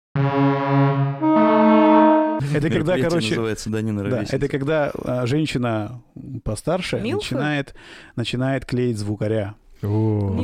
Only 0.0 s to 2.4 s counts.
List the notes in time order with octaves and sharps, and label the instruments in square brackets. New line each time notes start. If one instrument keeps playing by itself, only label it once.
[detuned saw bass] C#3
[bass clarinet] D#4
[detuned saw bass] A3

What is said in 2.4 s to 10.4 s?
Это когда, короче, называется Данина Да, ровесница. это когда а, женщина постарше начинает, начинает клеить звукаря. О.